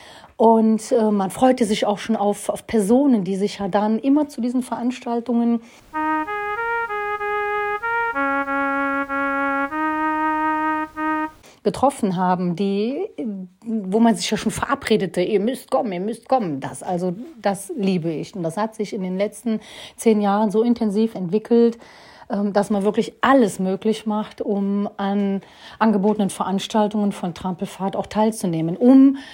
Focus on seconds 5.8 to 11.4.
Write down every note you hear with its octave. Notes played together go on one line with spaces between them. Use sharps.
D#4
G#4
A#4
G#4
G#4
A#4
C#4
C#4
C#4
D#4
D#4